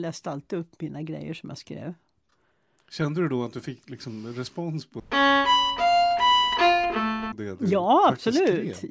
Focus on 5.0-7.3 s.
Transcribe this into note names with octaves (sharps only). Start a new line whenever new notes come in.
C#4
B5
F5
B5
F4
A3